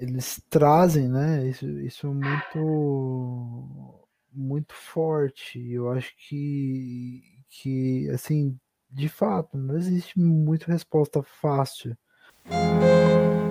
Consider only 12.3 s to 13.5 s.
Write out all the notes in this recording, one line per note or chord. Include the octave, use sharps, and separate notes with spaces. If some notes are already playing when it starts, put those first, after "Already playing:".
F2 E3 G#3 F5
C5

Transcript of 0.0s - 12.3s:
eles trazem né, isso, isso muito muito forte. Eu acho que, que assim, de fato, não existe muita resposta fácil.